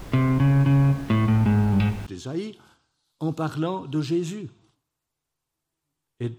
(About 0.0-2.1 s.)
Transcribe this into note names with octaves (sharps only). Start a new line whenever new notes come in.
C3
C#3
C#3
A2
A2
G#2
G2
G#2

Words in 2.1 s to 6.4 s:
d'Ésaïe en parlant de Jésus. Et